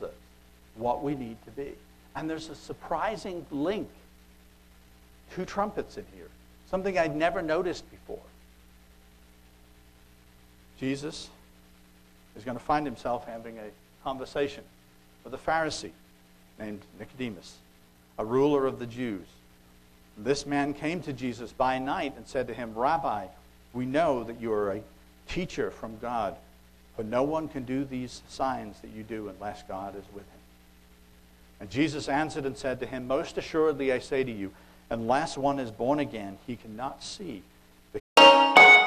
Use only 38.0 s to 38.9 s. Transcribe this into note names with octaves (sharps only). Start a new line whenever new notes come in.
C#4 D#4 F7
G#3 F#5 C#7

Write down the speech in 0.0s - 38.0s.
us what we need to be. And there's a surprising link. Two trumpets in here. Something I'd never noticed before. Jesus is going to find himself having a conversation with a Pharisee named Nicodemus, a ruler of the Jews. This man came to Jesus by night and said to him, Rabbi, we know that you are a teacher from God, for no one can do these signs that you do unless God is with him. And Jesus answered and said to him, Most assuredly I say to you, unless one is born again, he cannot see the